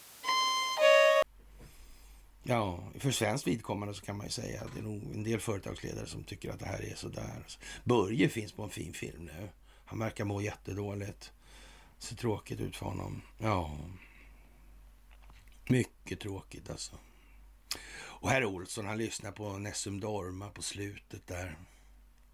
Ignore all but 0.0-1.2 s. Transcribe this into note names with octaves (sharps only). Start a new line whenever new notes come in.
C6
C#5 D#5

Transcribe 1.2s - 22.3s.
Ja, för svenskt vidkommande så kan man ju säga att det är nog en del företagsledare som tycker att det här är sådär. Börje finns på en fin film nu. Han verkar må jättedåligt. Ser tråkigt ut för honom. Ja, mycket tråkigt alltså. Och herr Olsson, han lyssnar på Nessum Dorma på slutet där.